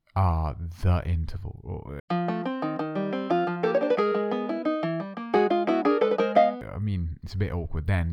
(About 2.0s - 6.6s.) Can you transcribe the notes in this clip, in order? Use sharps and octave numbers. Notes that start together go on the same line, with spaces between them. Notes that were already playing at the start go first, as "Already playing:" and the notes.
F3
A3
C4
D#3
D#3
G3
C4
F3 F4
F3
A#3 G4 A4
C#5
D4 C5
B4
G#3 G#4 A#4
G#3
B3
E4
D#4
E3
G3
A#3
G#3 F#4 G#4
G#3 F4
B3 E4 F#4
D4 G#4 A#4
G#3 A4 B4
B4
G#3 A#4 C5
B3 D#5 F5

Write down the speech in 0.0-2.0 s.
are the interval.